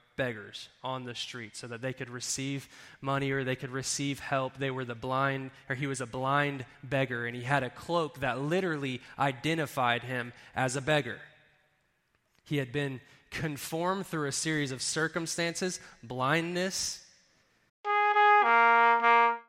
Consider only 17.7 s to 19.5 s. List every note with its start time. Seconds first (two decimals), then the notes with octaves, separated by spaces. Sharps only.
17.86 G#4
18.15 G#4
18.44 A#3
19.02 A#3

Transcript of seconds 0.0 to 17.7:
beggars on the street so that they could receive money or they could receive help. They were the blind, or he was a blind beggar, and he had a cloak that literally identified him as a beggar. He had been conformed through a series of circumstances blindness,